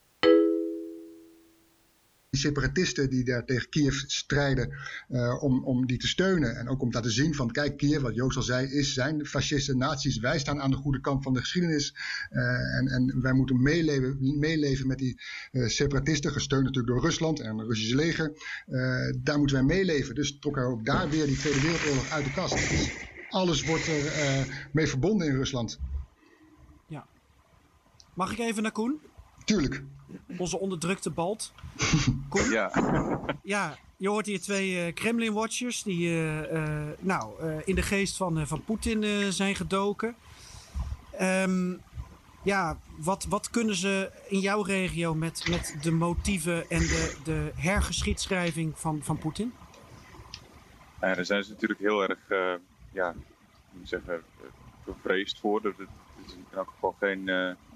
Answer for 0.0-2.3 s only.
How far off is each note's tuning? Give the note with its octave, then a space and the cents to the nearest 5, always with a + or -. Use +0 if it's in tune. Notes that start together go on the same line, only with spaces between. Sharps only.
E4 +0 G#4 +0 B4 +15